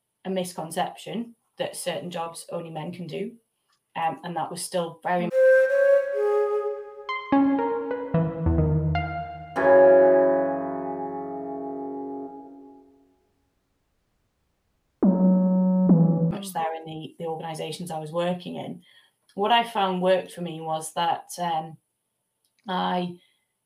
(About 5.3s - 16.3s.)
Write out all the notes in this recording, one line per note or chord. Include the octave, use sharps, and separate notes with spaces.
C5
C#5
G#4
C6
C#4
A#4
B4
E3
E2
D#3
F5
F#2 C#3 E3
F#3
E3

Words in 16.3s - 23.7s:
much there in the the organisations I was working in. What I found worked for me was that um, I